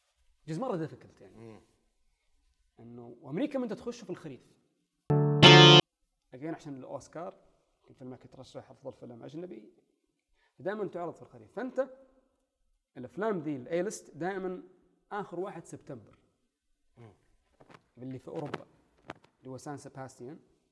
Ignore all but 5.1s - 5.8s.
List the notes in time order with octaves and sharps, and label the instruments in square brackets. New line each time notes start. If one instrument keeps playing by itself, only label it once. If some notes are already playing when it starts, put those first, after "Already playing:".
Already playing: [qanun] D3 F#3 A3
[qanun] D3 F#3 A3 [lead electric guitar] F3